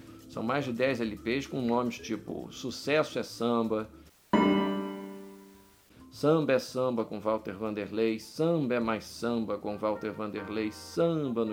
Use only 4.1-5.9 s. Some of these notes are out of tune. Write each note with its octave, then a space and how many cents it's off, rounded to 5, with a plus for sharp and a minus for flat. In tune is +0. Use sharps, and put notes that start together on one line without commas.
G3 +0 D4 +0 B5 +0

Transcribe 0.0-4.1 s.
São mais de 10 LPs com nomes tipo Sucesso é Samba,